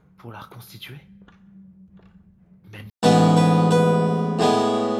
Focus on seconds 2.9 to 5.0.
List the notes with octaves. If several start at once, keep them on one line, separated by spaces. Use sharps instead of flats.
A1 G#2 G#3 B3 B4
B4
B4
A2 G#3 B3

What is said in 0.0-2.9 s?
pour la reconstituer? Même